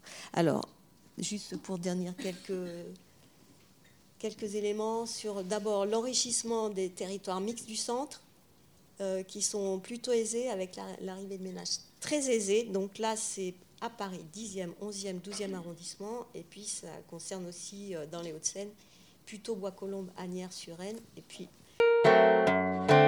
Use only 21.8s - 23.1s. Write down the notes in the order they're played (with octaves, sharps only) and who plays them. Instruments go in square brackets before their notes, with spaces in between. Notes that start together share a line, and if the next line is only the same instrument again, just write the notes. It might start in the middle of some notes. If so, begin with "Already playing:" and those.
Already playing: [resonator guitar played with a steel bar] A#4
F#3 A3 C4
F#2
D3 A3 C4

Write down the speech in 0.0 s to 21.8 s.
Alors, juste pour dernier quelques, quelques éléments sur d'abord l'enrichissement des territoires mixtes du centre, euh, qui sont plutôt aisés avec l'arrivée de ménages très aisés. Donc là, c'est à Paris, 10e, 11e, 12e arrondissement, et puis ça concerne aussi euh, dans les Hauts-de-Seine, plutôt Bois-Colombes, Agnières-sur-Aisne, et puis